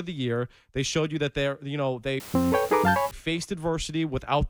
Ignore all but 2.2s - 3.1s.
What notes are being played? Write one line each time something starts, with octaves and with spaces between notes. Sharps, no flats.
F2 C4
A4 B4 C#5 G5
D#4 G#4 A4 B4 A#5 D6
F#2 F5 A5 G6
C#5 G#5 B5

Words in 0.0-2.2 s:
of the year. They showed you that they're, you know, they